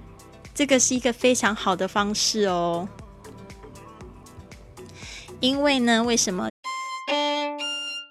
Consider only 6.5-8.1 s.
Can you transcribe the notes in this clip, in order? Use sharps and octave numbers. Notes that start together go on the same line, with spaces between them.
C6
D4
F6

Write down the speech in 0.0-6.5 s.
这个是一个非常好的方式哦。因为呢，为什么？